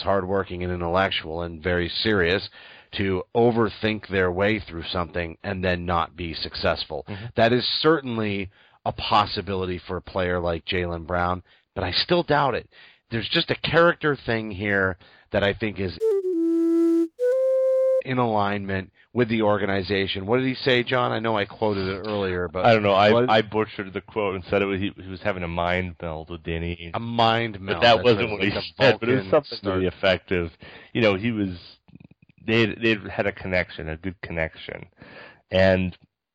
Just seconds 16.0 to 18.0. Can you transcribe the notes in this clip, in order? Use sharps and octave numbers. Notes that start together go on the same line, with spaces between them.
A4
G4
F#4
E4
B4
C5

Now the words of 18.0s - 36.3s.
in alignment with the organization. What did he say, John? I know I quoted it earlier, but I don't know. what- I I butchered the quote and said it was he, he was having a mind meld with Danny. Ainge. a mind meld. but that That's wasn't what he said. But it was something start- really effective. You know, he was they they had a connection, a good connection, and